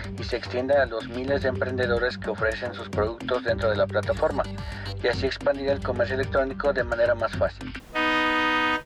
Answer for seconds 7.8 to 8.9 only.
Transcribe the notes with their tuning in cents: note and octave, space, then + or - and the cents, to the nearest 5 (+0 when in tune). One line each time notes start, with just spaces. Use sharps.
B3 +0 D#4 +0 D#5 +0